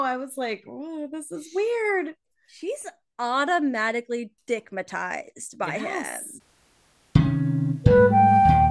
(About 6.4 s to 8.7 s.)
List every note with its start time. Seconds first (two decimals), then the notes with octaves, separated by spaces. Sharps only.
7.15 C3 D#3 C#4
7.86 G#2 G3 A3 B4
8.11 G5
8.45 D#2 A#2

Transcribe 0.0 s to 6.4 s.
I was like, oh, this is weird. She's automatically stigmatized by yes.